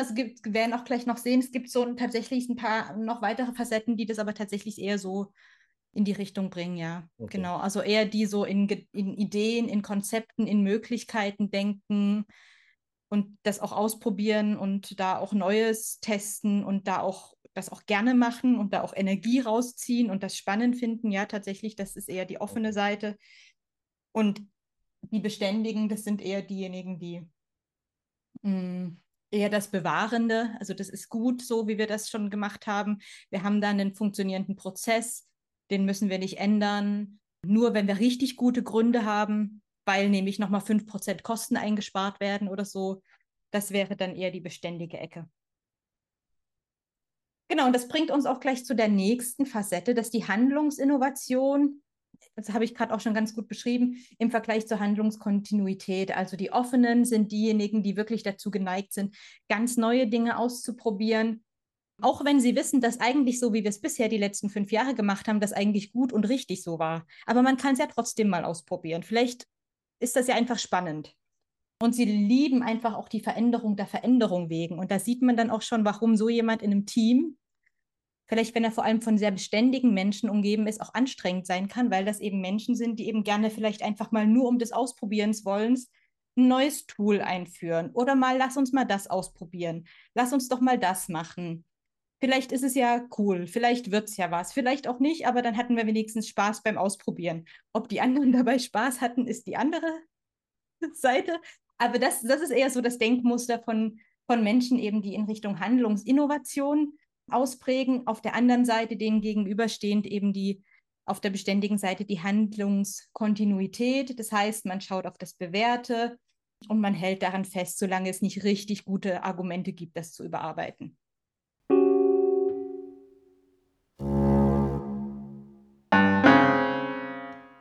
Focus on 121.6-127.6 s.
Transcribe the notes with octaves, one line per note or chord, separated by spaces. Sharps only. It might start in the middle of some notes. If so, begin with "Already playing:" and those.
C#4 F#4 G4
C#2
G2
C#3 C4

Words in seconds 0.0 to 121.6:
Es gibt, wir werden auch gleich noch sehen, es gibt so tatsächlich ein paar noch weitere Facetten, die das aber tatsächlich eher so in die Richtung bringen, ja. Okay. Genau. Also eher die so in, in Ideen, in Konzepten, in Möglichkeiten denken und das auch ausprobieren und da auch Neues testen und da auch das auch gerne machen und da auch Energie rausziehen und das spannend finden. Ja, tatsächlich, das ist eher die offene Seite. Und die Beständigen, das sind eher diejenigen, die mh, mm, eher das Bewahrende. Also das ist gut, so wie wir das schon gemacht haben. Wir haben dann einen funktionierenden Prozess den müssen wir nicht ändern. Nur wenn wir richtig gute Gründe haben, weil nämlich nochmal 5% Kosten eingespart werden oder so. Das wäre dann eher die beständige Ecke. Genau, und das bringt uns auch gleich zu der nächsten Facette, dass die Handlungsinnovation, das habe ich gerade auch schon ganz gut beschrieben, im Vergleich zur Handlungskontinuität. Also die Offenen sind diejenigen, die wirklich dazu geneigt sind, ganz neue Dinge auszuprobieren, auch wenn sie wissen, dass eigentlich so, wie wir es bisher die letzten fünf Jahre gemacht haben, das eigentlich gut und richtig so war. Aber man kann es ja trotzdem mal ausprobieren. Vielleicht ist das ja einfach spannend. Und sie lieben einfach auch die Veränderung der Veränderung wegen. Und da sieht man dann auch schon, warum so jemand in einem Team vielleicht wenn er vor allem von sehr beständigen Menschen umgeben ist, auch anstrengend sein kann, weil das eben Menschen sind, die eben gerne vielleicht einfach mal nur um des Ausprobierens wollens ein neues Tool einführen oder mal lass uns mal das ausprobieren, lass uns doch mal das machen. Vielleicht ist es ja cool, vielleicht wird es ja was, vielleicht auch nicht, aber dann hatten wir wenigstens Spaß beim Ausprobieren. Ob die anderen dabei Spaß hatten, ist die andere Seite. Aber das, das ist eher so das Denkmuster von, von Menschen eben, die in Richtung Handlungsinnovation ausprägen. Auf der anderen Seite denen gegenüberstehend eben die auf der beständigen Seite die Handlungskontinuität. Das heißt, man schaut auf das Bewährte und man hält daran fest, solange es nicht richtig gute Argumente gibt, das zu überarbeiten.